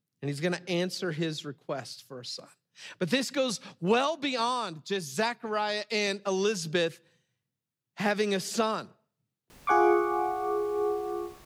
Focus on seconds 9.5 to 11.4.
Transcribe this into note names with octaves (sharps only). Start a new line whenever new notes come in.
F4 G#4 F#5 C#6 D6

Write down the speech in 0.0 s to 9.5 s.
and he's going to answer his request for a son. But this goes well beyond just Zechariah and Elizabeth having a son.